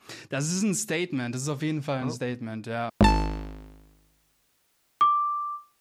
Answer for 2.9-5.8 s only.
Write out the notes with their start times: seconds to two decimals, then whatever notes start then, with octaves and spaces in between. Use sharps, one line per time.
3.01 G#1 A5
5.01 D6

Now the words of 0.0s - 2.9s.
das ist ein Statement, das ist auf jeden Fall ein oh. Statement, ja.